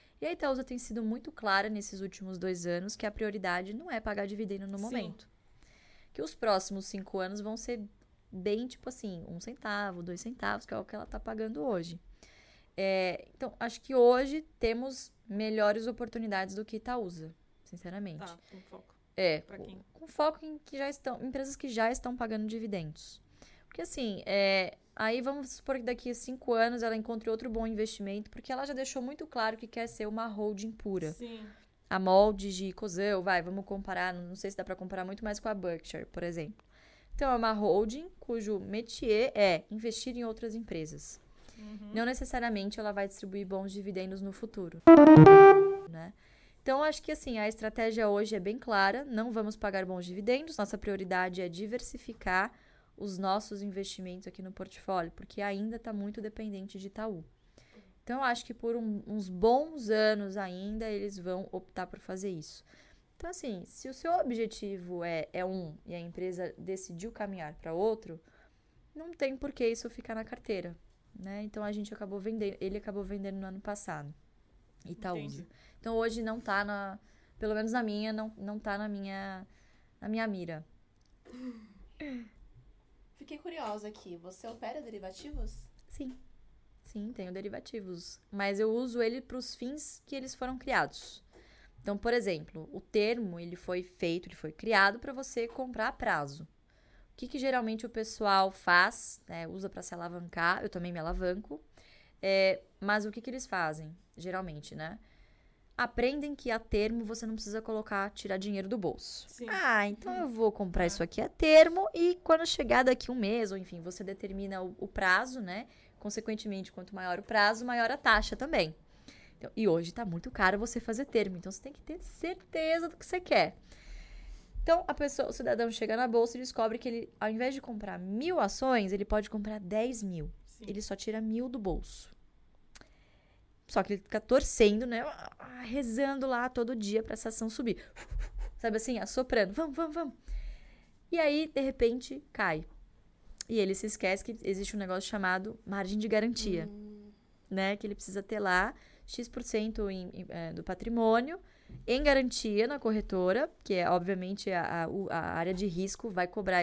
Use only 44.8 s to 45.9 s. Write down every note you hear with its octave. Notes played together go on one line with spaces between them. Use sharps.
E4
D4
D#4
D#3
G4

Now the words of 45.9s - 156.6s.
né? Então, acho que assim, a estratégia hoje é bem clara, não vamos pagar bons dividendos, nossa prioridade é diversificar os nossos investimentos aqui no portfólio, porque ainda está muito dependente de Itaú. Então, eu acho que por um- uns bons anos ainda eles vão optar por fazer isso. Então, assim, se o seu objetivo é, é um e a empresa decidiu caminhar para outro, não tem por que isso ficar na carteira, né? Então, a gente acabou vendendo, ele acabou vendendo no ano passado, Itaúsa. Entendi. Então, hoje não tá na, pelo menos na minha, não, não tá na minha, na minha mira. Fiquei curiosa aqui. Você opera derivativos? Sim. Sim, tenho derivativos. Mas eu uso ele para os fins que eles foram criados. Então, por exemplo, o termo ele foi feito, ele foi criado para você comprar a prazo. O que, que geralmente o pessoal faz, né, usa para se alavancar? Eu também me alavanco. É, mas o que, que eles fazem, geralmente, né? Aprendem que a termo você não precisa colocar, tirar dinheiro do bolso. Sim. Ah, então eu vou comprar isso aqui a termo e quando chegar daqui um mês, ou enfim, você determina o, o prazo, né? Consequentemente, quanto maior o prazo, maior a taxa também. Então, e hoje tá muito caro você fazer termo, então você tem que ter certeza do que você quer. Então, a pessoa, o cidadão chega na bolsa e descobre que ele, ao invés de comprar mil ações, ele pode comprar 10 mil. Sim. Ele só tira mil do bolso. Só que ele fica torcendo, né? Rezando lá todo dia pra essa ação subir. Sabe assim, assoprando. Vamos, vamos, vamos. E aí, de repente, cai. E ele se esquece que existe um negócio chamado margem de garantia. Né? Que ele precisa ter lá X% em, em, eh, do patrimônio em garantia na corretora, que é, obviamente, a, a, a área de risco vai cobrar